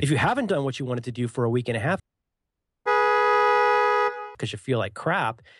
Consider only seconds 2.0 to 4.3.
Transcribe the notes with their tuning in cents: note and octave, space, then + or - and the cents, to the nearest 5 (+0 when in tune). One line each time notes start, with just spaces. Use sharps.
G#4 +10 B4 -20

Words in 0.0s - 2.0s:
If you haven't done what you wanted to do for a week and a half